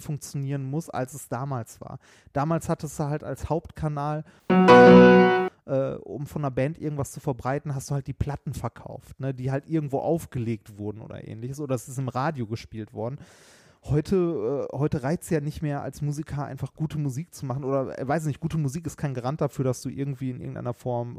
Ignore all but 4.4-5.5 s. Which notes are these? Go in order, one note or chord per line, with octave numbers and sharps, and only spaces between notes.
F#3
B2 F#4 B4
F#3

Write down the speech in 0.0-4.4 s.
funktionieren muss, als es damals war. Damals hattest du halt als Hauptkanal,